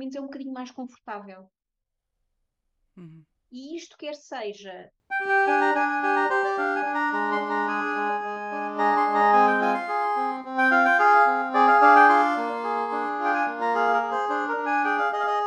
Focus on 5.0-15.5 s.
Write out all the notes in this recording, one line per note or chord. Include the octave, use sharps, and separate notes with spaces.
G5
G4
G5
D4 G#5
A#5
D4 G#5
G#5
G4 G#5
A#5
G4 C5
D5
D4 F5
G#5
D4
A#5
G#3 A#5
C6
D4
A#5
G#4 G#5
G#3
G#3
D4
G#4 A#5
C6
G#3
A#5
C4 G#5
G5
F4 G#5
C6
G#4
C4
C4
G5
F4 F5
G5
G#4 F5
C4
G#4 D5
F5
D4 F5
G5
F4 C6
A#3
G#4
D4
F4
G5
G#5
A#3
A#5
G#4 F5
A#4
G#4
C5
D4 C5
A#4
D4
G#5
G#4 G5
F5
G#4 D#5
F5
D#5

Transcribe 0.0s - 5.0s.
menos é um bocadinho mais confortável. Uhum. E isto quer seja